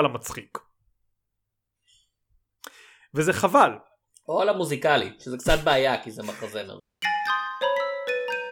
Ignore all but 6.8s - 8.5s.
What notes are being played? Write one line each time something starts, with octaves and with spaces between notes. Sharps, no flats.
G#5 A6 A#6 C7 D7 F#7
C6 D#6 G6 A6
C5 C#5 A#5 B5
E6 B6
B4 A6 D#7
A#5 G6 D#7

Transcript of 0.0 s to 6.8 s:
המצחיק. וזה חבל. או על המוזיקלי, שזה קצת בעיה כי זה מחזמר.